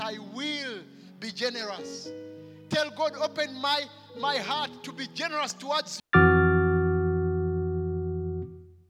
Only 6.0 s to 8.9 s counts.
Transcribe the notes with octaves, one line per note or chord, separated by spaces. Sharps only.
F2 E3 F#4 D6 F6 A6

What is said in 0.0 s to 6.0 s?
I will be generous. Tell God, open my, my heart to be generous towards